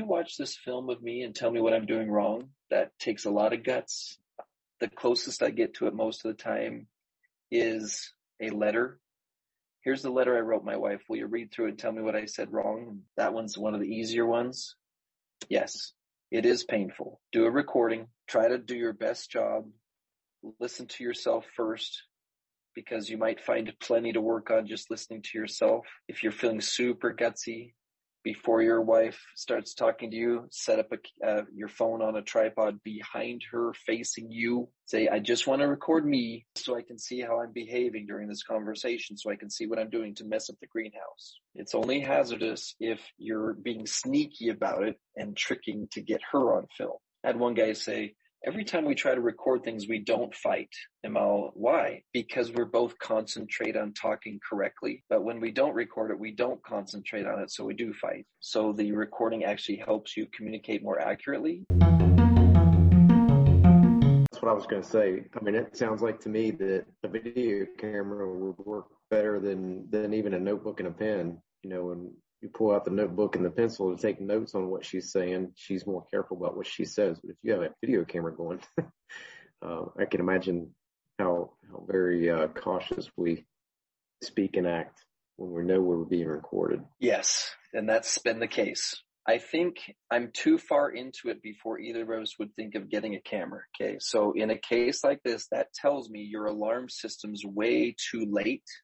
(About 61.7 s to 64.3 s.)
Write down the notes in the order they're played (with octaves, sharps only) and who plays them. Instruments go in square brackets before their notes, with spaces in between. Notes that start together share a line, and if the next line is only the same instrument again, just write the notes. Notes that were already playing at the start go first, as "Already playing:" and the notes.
Already playing: [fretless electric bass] F2
E3
F2
A#3
F2
E3
F2
F3
A#3
C#3
F2
F3
A#3
C#3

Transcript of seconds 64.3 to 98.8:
That's what I was going to say. I mean, it sounds like to me that a video camera would work better than, than even a notebook and a pen, you know, and you pull out the notebook and the pencil to take notes on what she's saying, she's more careful about what she says. But if you have a video camera going, uh, I can imagine how how very uh, cautious we speak and act when we know we're being recorded. Yes, and that's been the case. I think I'm too far into it before either of us would think of getting a camera. Okay. So in a case like this, that tells me your alarm system's way too late.